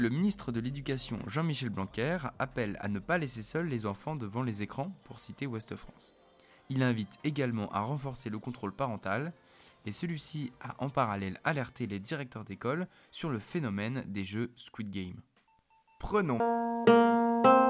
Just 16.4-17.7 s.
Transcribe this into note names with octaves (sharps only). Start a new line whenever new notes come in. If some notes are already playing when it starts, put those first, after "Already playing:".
Already playing: A#3
A#3
C4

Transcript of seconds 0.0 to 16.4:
le ministre de l'Éducation Jean-Michel Blanquer appelle à ne pas laisser seuls les enfants devant les écrans, pour citer Ouest France. Il invite également à renforcer le contrôle parental et celui-ci a en parallèle alerté les directeurs d'école sur le phénomène des jeux Squid Game. Prenons